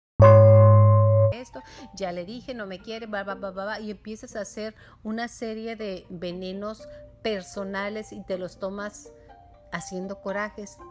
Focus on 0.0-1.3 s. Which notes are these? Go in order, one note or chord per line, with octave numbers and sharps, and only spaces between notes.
G#2 C#5 C6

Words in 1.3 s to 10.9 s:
esto, ya le dije, no me quiere, va, va, va, va, y empiezas a hacer una serie de venenos personales y te los tomas haciendo corajes,